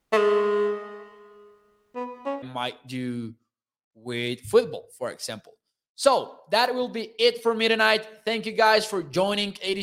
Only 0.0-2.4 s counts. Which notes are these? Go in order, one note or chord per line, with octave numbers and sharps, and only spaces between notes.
A3
G#3
B3
C#4